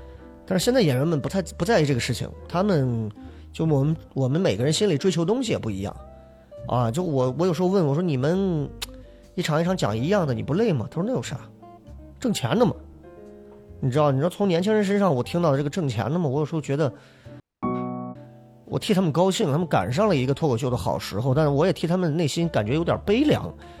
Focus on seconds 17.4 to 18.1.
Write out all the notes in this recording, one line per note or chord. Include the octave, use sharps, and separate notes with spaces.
B2 F#3 C#6